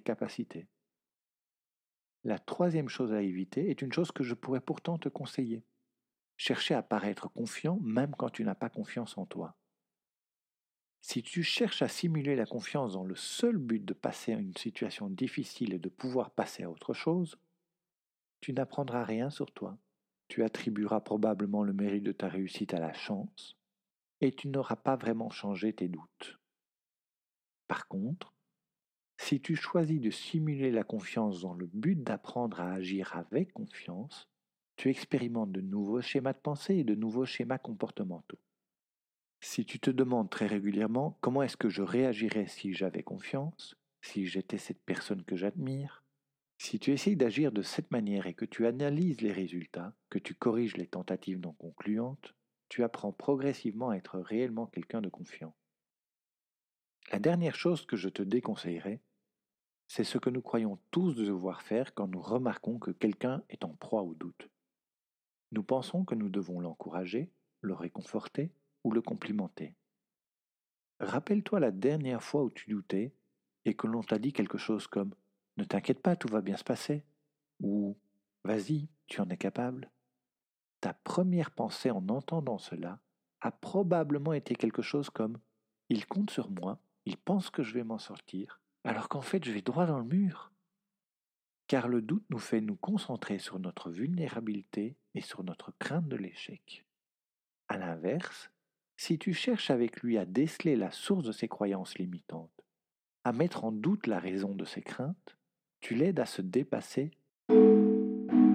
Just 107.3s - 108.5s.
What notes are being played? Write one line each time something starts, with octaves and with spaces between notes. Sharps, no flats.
G#3 B3 D#4 A4
G#3 B3 D#4